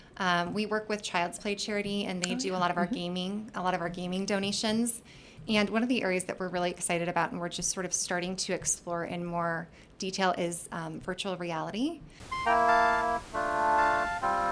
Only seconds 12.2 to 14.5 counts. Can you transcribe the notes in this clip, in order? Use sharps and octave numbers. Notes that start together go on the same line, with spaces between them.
C6
A#3 E4 G5 A#5
F5 A5
A3 D4 F4
F5 A5
G3 C4 F4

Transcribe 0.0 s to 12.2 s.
Um, we work with Child's Play Charity, and they do a lot of our gaming, a lot of our gaming donations. And one of the areas that we're really excited about, and we're just sort of starting to explore in more detail, is um, virtual reality.